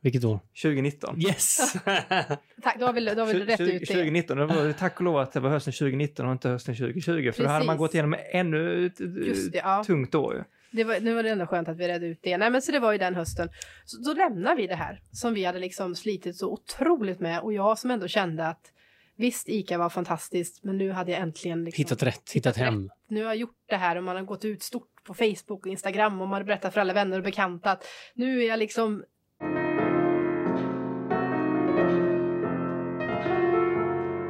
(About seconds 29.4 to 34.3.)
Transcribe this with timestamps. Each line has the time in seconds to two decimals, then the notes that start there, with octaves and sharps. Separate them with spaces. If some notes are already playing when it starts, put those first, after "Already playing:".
Already playing: F2 C#3 A3 D#4 F4
29.56 D#4
29.78 F2 C#3 A3 F4
30.45 C3 F#3 A3
31.10 C3 F#3 A3 F#4
31.32 D#4
31.55 F4
31.68 C#5
31.76 F2 C3 F3 A3 D#5
32.43 F2 C3 F3 A3
33.00 D#5
33.08 F#2 C#3 A3 F5
33.26 F4
33.30 F#4
33.53 A4
33.75 F#2 C#3 A3